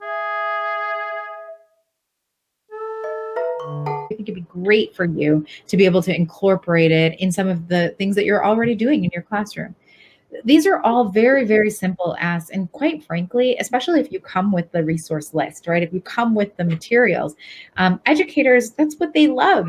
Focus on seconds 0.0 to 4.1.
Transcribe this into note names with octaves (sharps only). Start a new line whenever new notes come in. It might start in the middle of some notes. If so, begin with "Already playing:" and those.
G#4 E5
A4
D#5
B4 E5 A#5
D3 C#6
G#4 F#5 A5